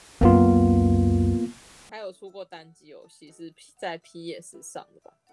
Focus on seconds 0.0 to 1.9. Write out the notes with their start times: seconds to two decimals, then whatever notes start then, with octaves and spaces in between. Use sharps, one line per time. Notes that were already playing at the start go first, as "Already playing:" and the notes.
0.21 C#2 F#2 A#3 B3 F4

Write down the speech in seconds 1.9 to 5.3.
它有出过单机游戏，是在 PS 上的吧？